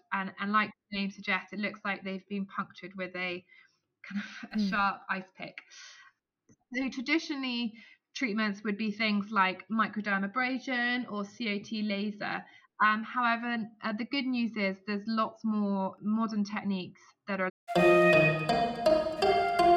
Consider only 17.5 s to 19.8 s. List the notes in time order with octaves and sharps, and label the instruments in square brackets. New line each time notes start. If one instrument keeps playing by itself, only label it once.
[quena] F5
[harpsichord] F3 [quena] D#5
[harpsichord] D#3
A#3
D#4
[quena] D#5
[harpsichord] G4 [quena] F5
[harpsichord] F4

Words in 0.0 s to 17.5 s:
And, and like the name suggests, it looks like they've been punctured with a kind of a mm. sharp ice pick. So traditionally, treatments would be things like microdermabrasion or CO2 laser. Um, however, uh, the good news is there's lots more modern techniques that are a